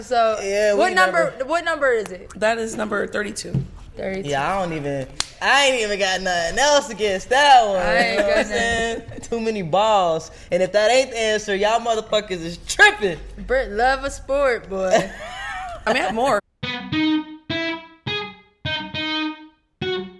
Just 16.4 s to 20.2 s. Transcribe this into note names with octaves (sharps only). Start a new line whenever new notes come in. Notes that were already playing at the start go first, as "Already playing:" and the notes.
B3
D#4
E4
G#4
D#4
D#4
F#4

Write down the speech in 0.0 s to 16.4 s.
So Yeah, we what number? never- What number is it? That is number 32. Thirty-two. Yeah, I don't even. I ain't even got nothing else against that one. I ain't you know what got I'm saying? Too many balls. And if that ain't the answer, y'all motherfuckers is tripping. Brit love a sport, boy. I mean, I have more.